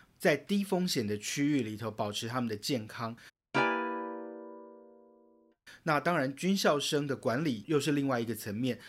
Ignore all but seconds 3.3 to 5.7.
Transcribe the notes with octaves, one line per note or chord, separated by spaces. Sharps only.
A#3 E4 G4 B4 D5 G#5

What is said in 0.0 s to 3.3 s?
在低风险的区域里头保持他们的健康。